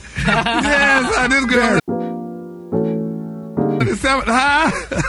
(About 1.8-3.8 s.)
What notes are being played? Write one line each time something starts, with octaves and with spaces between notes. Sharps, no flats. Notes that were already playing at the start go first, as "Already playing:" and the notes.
F3 A#3 D4 G4 B4
E3 A3 C#4 F#4 A4
D3 G3 A#3 D#4 G#4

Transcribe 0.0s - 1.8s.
yes, this girl Gary.